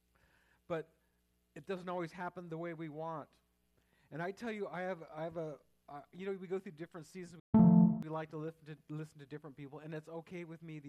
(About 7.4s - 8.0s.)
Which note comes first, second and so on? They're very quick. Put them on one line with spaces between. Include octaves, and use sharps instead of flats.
A3 F3 D#3